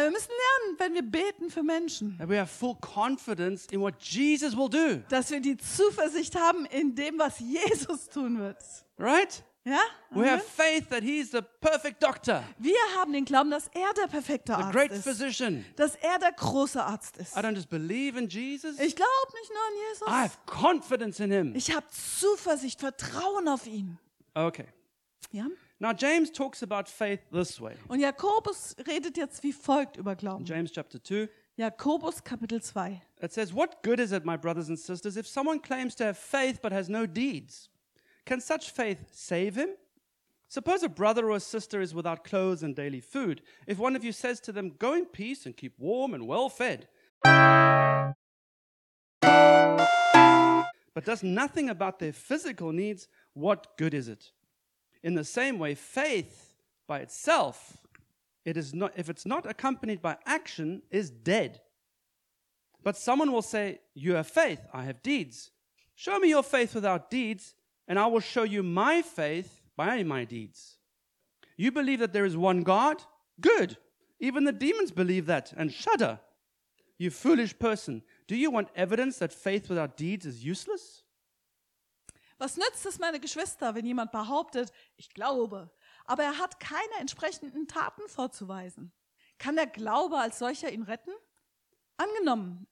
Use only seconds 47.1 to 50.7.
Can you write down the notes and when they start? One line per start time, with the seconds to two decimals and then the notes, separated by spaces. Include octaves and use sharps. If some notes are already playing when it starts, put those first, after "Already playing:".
47.25 C#3 A3 E4 C#5 D#5 G5
49.23 E3 D4 F#5
49.78 F5
50.14 C3 E4 A5